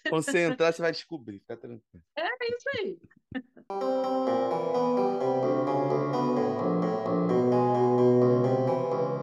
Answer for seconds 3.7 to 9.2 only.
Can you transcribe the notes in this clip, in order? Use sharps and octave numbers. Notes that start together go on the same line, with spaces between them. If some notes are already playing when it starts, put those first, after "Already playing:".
Already playing: G3
C4
C4
A#2
E3
B3
G3
C3
D2
C#3
D2
B3
A2
A#1
A2
A#1
B2
G#3
B2
B2
C#2
C3
E3
C#2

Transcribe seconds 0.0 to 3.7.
Quando você entrar, você vai descobrir. Fica tranquilo. É isso aí.